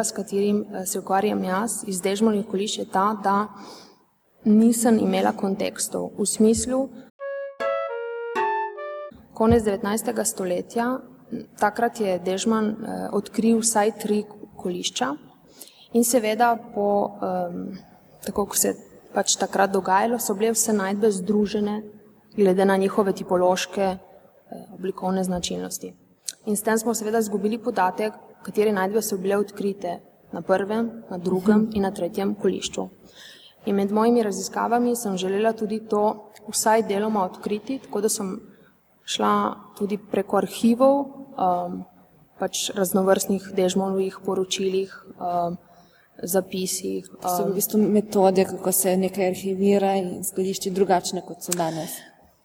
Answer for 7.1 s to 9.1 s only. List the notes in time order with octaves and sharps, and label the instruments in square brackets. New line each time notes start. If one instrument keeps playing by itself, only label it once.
[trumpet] C#5
[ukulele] C#5 [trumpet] E5
[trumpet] A#4
[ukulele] F#4 G#4 [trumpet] A5
[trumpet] D5